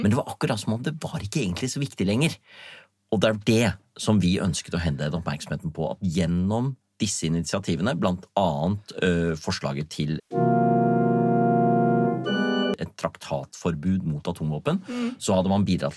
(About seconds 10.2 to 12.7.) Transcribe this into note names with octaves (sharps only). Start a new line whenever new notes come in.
C3 E3 F#3 A#3 F4
G3 G#3 B3 D5 F#6